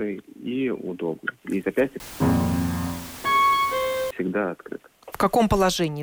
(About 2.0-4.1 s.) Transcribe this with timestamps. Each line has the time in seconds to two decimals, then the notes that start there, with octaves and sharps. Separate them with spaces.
2.20 G#1 F2 A#2
3.25 C#6 G#6
3.71 C5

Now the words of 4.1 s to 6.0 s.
всегда открыто каком положении